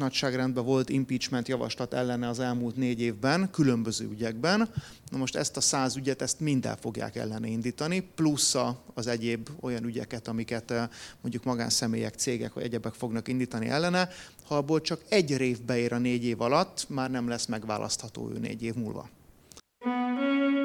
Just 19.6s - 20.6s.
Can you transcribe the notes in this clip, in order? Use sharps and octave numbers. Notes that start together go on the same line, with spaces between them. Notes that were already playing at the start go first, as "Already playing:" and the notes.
B3
C#4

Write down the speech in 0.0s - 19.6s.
nagyságrendben volt impeachment javaslat ellene az elmúlt négy évben, különböző ügyekben. Na most ezt a száz ügyet, ezt mind el fogják ellene indítani, plusz az egyéb olyan ügyeket, amiket eh, mondjuk magánszemélyek, cégek vagy egyebek fognak indítani ellene. Ha abból csak egy rév beér a négy év alatt, már nem lesz megválasztható ő négy év múlva.